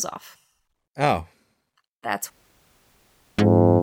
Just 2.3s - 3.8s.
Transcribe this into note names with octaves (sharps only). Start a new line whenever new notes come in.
F2 G#2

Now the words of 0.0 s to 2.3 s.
off. Oh, That's